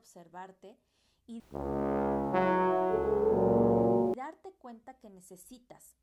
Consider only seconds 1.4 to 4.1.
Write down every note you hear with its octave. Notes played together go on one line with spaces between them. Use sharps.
C#2
F#3 E4
C#2 G#4 A4
A#2 F#3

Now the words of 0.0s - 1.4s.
observarte y